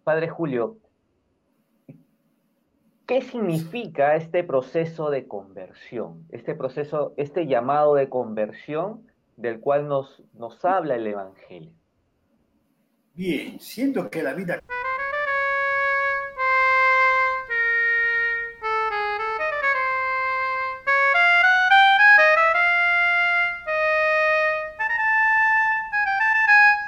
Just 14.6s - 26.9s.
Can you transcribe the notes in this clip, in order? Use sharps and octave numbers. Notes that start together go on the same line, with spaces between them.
B4
C5
C#5
D5
C#5
C5
A#4
A4
G#4
A4
D#5
D5
C#5
C5
C#5
F5
F#5
G5
G#5
D#5
E5
F5
D#5
A5
A#5
A5
G#5
G5
A5
A5
G#5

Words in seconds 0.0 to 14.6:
padre Julio, ¿qué significa este proceso de conversión? Este proceso, este llamado de conversión del cual nos, nos habla el Evangelio. Bien, siendo que la vida